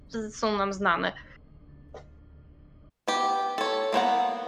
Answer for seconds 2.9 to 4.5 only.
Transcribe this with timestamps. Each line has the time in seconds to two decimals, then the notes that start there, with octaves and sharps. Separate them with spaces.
3.08 B3 G4
3.58 A4 C#5
3.93 A#3 B3 C5 F#5